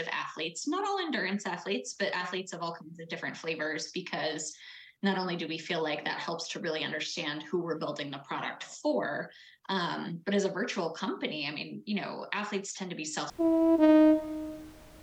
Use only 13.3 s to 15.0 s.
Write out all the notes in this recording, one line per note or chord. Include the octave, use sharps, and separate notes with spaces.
E4
D#4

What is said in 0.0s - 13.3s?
of athletes, not all endurance athletes, but athletes of all kinds of different flavors, because not only do we feel like that helps to really understand who we're building the product for, um, but as a virtual company, I mean, you know, athletes tend to be self